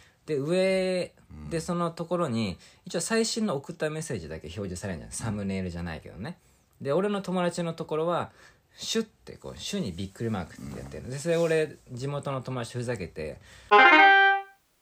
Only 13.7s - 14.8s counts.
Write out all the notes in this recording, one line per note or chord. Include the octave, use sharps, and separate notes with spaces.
G#3
C4
F4
D#4
G4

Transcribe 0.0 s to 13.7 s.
で上でそのところに一応最新の送ったメッセージだけ表示されるじゃん。サムネイルじゃないけどね。で俺の友達のところはシュッてこうシュにびっくりマークってやってるの。でそれ俺地元の友達とふざけて